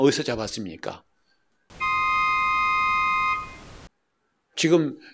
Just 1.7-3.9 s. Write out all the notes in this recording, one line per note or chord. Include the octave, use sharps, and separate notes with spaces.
C6 D#6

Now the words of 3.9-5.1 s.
지금